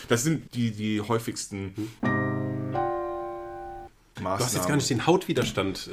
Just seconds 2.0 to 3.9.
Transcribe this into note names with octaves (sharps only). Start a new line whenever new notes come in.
G#2 C3 D6 A#6
F4 D5 F#5 G5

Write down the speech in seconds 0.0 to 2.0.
Das sind die, die häufigsten